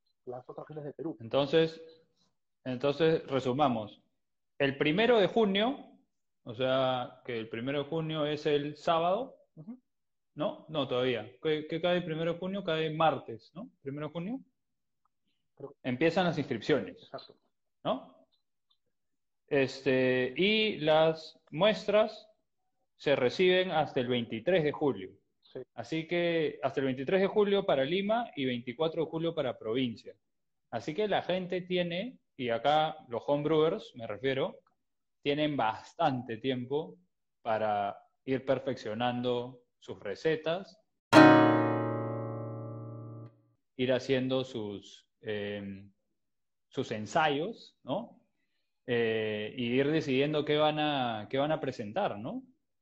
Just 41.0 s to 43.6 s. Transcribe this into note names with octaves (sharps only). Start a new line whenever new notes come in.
A#2 D3 C#4 D#4 F#4